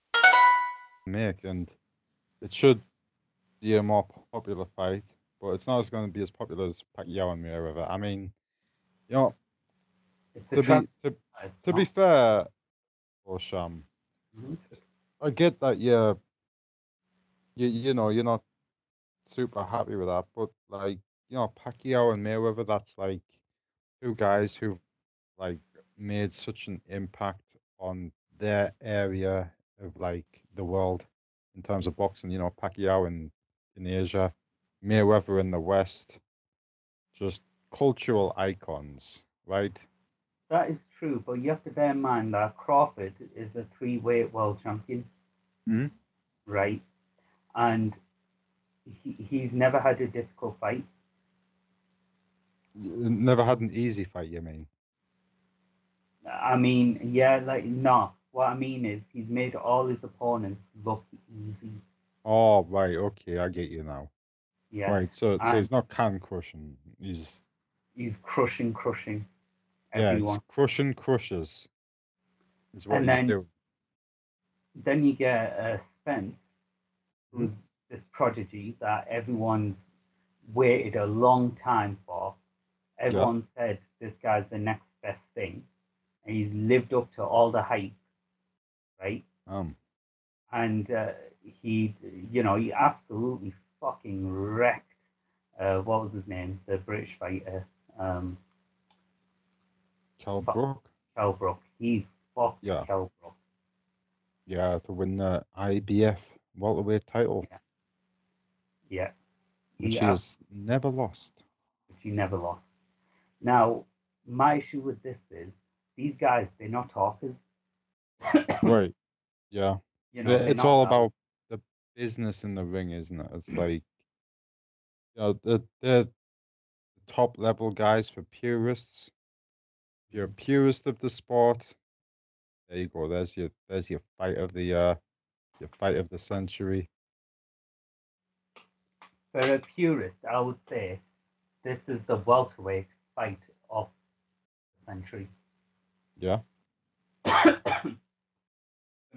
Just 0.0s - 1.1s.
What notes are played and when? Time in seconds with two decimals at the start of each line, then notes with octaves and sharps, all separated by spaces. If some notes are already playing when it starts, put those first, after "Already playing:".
0.14 A#4
0.23 F#5
0.33 B5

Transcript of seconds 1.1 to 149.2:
make, and it should be a more popular fight, but it's not as going to be as popular as Pacquiao and Mayweather. I mean, you know, It's to be to, it's to be fair, Osham, Mhm. I get that you're, you you know, you're not super happy with that, but like you know, Pacquiao and Mayweather, that's like two guys who've like made such an impact on their area of like the world in terms of boxing. You know, Pacquiao in in Asia, Mayweather in the West, just cultural icons, right? That is true, but you have to bear in mind that Crawford is a three-weight world champion, Mhm. right? And he, he's never had a difficult fight. Never had an easy fight, you mean? I mean, yeah, like no, what I mean is he's made all his opponents look easy. Oh, right. Okay, I get you now. Yeah, Right. So, so he's not can crushing. He's he's crushing, crushing yeah, everyone. he's crushing crushes. Is what And he's then- doing. Then you get uh, Spence, Mm-hmm. who's this prodigy that everyone's waited a long time for. Everyone said this guy's the next best thing, and he's lived up to all the hype, right? Um. and uh, he, you know, he absolutely fucking wrecked. Uh, what was his name? The British fighter, um, Cal Brook. Kell Brook. He fucked Yeah. Kell Brook. Yeah, to win the IBF welterweight title, Yeah, which he has never lost. which he never lost. Now, my issue with this is these guys, they're not talkers. Right. Yeah. You know, it's all about business in the ring, isn't it? It's like, you know, the the top level guys for purists. If you're a purist of the sport, there you go. There's your there's your fight of the uh your fight of the century. For a purist, I would say this is the welterweight fight of the century. Yeah. For